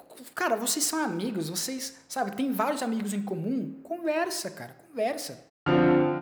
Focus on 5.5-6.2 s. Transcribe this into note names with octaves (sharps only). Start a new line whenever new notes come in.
D3 F3 C4 F6